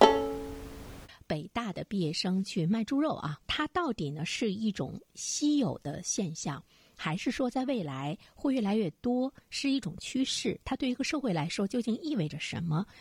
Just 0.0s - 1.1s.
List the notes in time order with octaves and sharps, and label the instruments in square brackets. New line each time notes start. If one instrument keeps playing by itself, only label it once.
[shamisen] C#4 A4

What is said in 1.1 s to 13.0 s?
北大的毕业生去卖猪肉啊，它到底呢是一种稀有的现象。还是说，在未来会越来越多，是一种趋势。它对一个社会来说，究竟意味着什么？